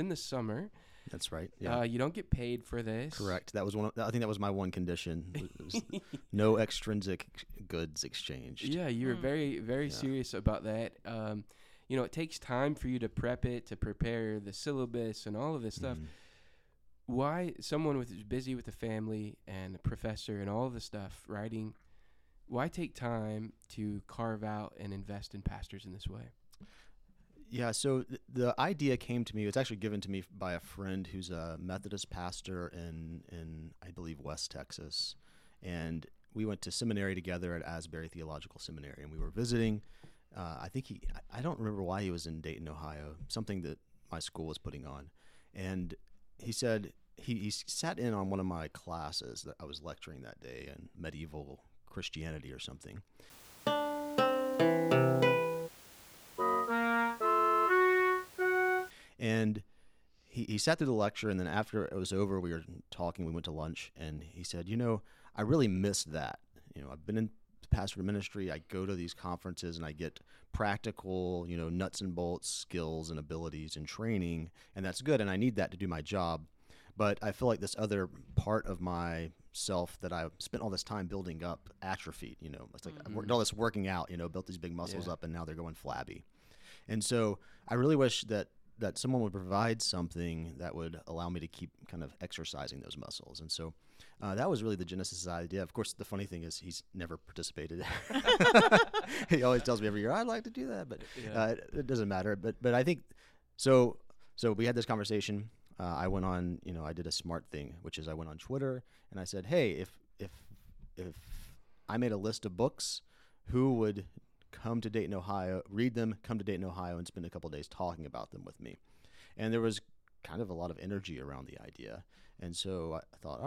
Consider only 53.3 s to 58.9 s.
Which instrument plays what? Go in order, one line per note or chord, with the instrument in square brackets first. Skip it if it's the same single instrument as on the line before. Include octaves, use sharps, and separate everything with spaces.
[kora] D4
C4
E3
C3
B4
[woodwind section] F#2 A#3 D#5 B5
A#3
A3 F4 C6 E6
F#4
F#4 F#5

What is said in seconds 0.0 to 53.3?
in the summer. That's right. Yeah. Uh, you don't get paid for this. Correct. That was one. Of, I think that was my one condition. No extrinsic goods exchanged. Yeah, you were Mm. very, very Yeah. serious about that. Um, you know, it takes time for you to prep it, to prepare the syllabus and all of this stuff. Mhm. Why someone with busy with a family and a professor and all of the stuff writing? Why take time to carve out and invest in pastors in this way? Yeah. So th- the idea came to me. It was actually given to me by a friend who's a Methodist pastor in in I believe West Texas, and we went to seminary together at Asbury Theological Seminary, and we were visiting. Uh, I think he. I- don't remember why he was in Dayton, Ohio. Something that my school was putting on, and he said he, he sat in on one of my classes that I was lecturing that day in medieval Christianity or something,